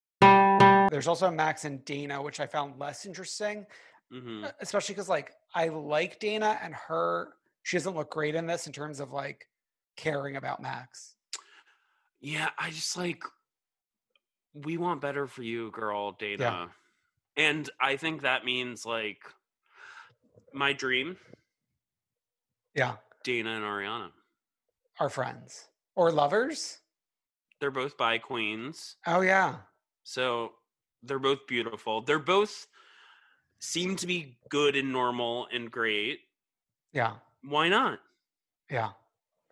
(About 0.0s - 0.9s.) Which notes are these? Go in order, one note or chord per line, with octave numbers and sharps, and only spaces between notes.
G3
G3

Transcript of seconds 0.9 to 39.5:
There's also Max and Dana, which I found less interesting, hmm uh, especially because like I like Dana and her. She doesn't look great in this in terms of like caring about Max. Yeah, I just like we want better for you, girl, Dana. And I think that means like my dream, Yeah. Dana and Ariana. Are friends or lovers? They're both bi queens. Oh yeah. So they're both beautiful. They're both seem to be good and normal and great. Yeah. Why not? Yeah.